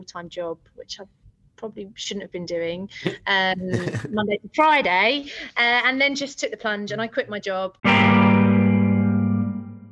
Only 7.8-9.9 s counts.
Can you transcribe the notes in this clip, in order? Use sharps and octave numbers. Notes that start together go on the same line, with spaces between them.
G#2 G3 A#3 B4 G5 A#5